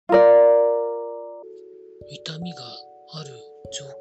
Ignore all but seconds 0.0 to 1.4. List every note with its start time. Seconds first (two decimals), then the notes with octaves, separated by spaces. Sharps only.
0.09 F4 A#4 D5